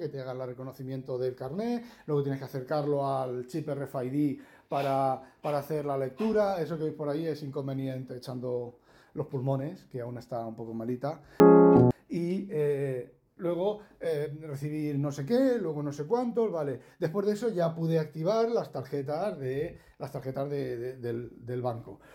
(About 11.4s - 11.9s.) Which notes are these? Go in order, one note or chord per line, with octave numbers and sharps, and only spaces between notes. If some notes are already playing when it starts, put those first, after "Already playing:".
Already playing: F3 G#3 C#4 G#4
B2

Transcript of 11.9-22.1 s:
y eh, luego eh, recibir no sé qué, luego no sé cuántos, vale. Después de eso ya pude activar las tarjetas de las tarjetas del, banco.